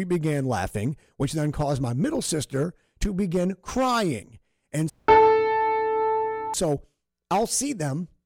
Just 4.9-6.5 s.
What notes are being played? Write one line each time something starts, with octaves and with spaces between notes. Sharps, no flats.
A4